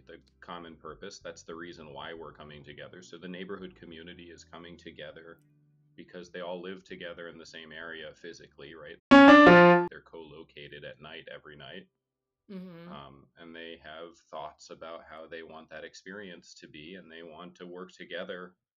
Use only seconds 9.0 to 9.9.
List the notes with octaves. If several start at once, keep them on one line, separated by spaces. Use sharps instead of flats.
C#4
D4
F3 F4